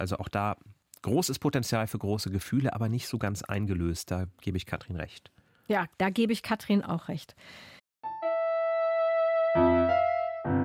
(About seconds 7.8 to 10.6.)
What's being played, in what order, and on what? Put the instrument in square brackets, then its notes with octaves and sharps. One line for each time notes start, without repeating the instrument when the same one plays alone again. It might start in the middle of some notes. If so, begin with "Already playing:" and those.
[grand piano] A5
[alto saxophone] E5
[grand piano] F2
F5
G1 C3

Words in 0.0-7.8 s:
Also auch da großes Potenzial für große Gefühle, aber nicht so ganz eingelöst. Da gebe ich Katrin recht. Ja, da gebe ich Katrin auch recht.